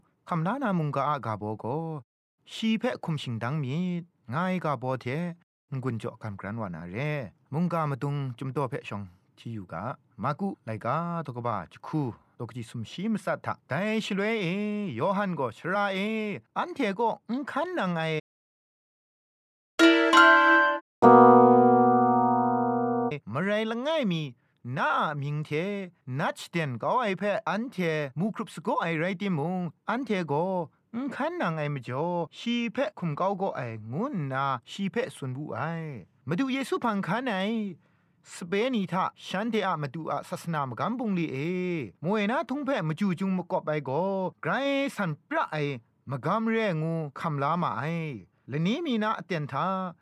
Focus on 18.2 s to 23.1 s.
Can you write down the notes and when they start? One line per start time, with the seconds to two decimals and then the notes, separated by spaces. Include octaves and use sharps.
19.79 D4 E4 A#4
20.13 D4 C6 F6 G6
21.02 B2 A#3 B3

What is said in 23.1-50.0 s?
มไรละง่ายมีน้ามิงเทนัดเดนก็ไอเพออันเทมูครุบสโกไอไรติมุงอันเทก็อุคันนางไอมจ่อชีเพคุมเก้าก็ไองุนนาชีเพสุนบุไอมาดูเยซูพังคันไอสเปนีทาฉันเดอะมาดูอาศาสนามกัมปุงลีเอมวยนาทุงเพมาจูจุงมกอบไปก็ไกรสันปะไอมกามเรงูคำลามาไอและนี้มีนาเตียนทา